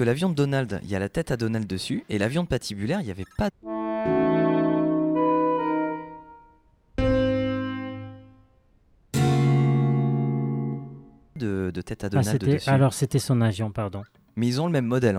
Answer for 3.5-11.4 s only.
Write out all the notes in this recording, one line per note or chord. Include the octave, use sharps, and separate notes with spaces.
A3 E4
E3 C#4 D#4 F#4
B4
D#4 A#4
G#2 C4
C#3 A3 A#3 F4 F#4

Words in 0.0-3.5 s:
l'avion de Donald, il y a la tête à Donald dessus, et l'avion de Patibulaire, il n'y avait pas